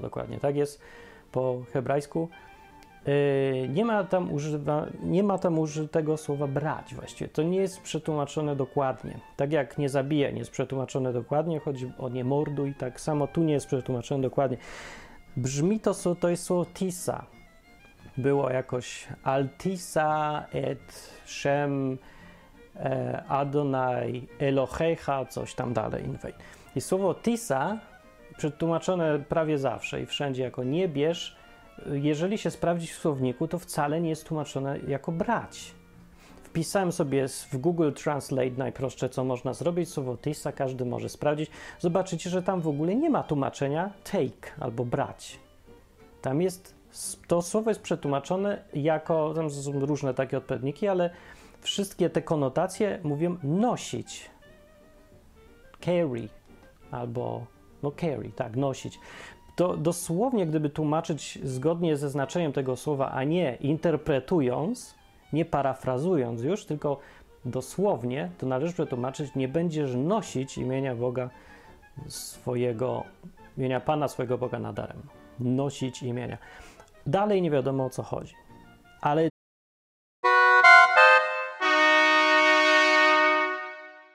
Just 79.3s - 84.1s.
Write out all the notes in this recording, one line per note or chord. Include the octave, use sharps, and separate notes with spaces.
F#4 B4
F5 F#5 C6
C5 D#5 A5
D#4 F#4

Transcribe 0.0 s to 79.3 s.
dokładnie tak jest po hebrajsku. Yy, nie ma, tam używa, nie ma tam użytego słowa brać właściwie. To nie jest przetłumaczone dokładnie. Tak jak nie zabijaj nie jest przetłumaczone dokładnie, chodzi o nie morduj, tak samo tu nie jest przetłumaczone dokładnie. Brzmi to, to jest słowo tisa. Było jakoś altisa et shem e, Adonai Elohecha, coś tam dalej. I słowo tisa przetłumaczone prawie zawsze i wszędzie jako nie bierz, jeżeli się sprawdzi w słowniku, to wcale nie jest tłumaczone jako brać. Wpisałem sobie w Google Translate najprostsze, co można zrobić, słowo tisa, każdy może sprawdzić. Zobaczycie, że tam w ogóle nie ma tłumaczenia take albo brać. Tam jest, to słowo jest przetłumaczone jako, tam są różne takie odpowiedniki, ale wszystkie te konotacje mówią nosić, carry albo no carry, tak, nosić. To dosłownie, gdyby tłumaczyć zgodnie ze znaczeniem tego słowa, a nie interpretując, nie parafrazując już, tylko dosłownie, to należy przetłumaczyć, nie będziesz nosić imienia Boga swojego, imienia Pana swojego Boga nadarem. Nosić imienia. dalej nie wiadomo o co chodzi. Ale